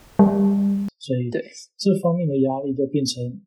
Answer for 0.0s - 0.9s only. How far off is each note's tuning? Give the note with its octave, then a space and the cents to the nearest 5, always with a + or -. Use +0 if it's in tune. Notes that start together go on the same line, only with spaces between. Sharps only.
G3 +30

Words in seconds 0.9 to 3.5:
所以，对这方面的压力就变成。